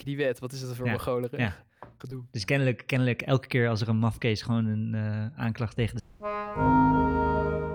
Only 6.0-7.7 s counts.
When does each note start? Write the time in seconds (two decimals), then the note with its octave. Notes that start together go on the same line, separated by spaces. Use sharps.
6.23 G#3
6.56 G#1 C#2 A#4
6.92 D#2 G#3 A#4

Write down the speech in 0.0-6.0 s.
je die wet? Wat is het voor Ja. Gedoe. Dus kennelijk, kennelijk elke keer als er een mafkees gewoon een eh, aanklacht tegen de